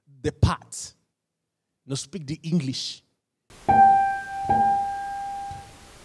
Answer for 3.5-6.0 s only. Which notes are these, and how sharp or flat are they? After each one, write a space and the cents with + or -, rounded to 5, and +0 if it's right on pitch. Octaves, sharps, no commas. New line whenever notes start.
G5 +0
G5 +25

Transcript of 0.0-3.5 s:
the part, not speak the English,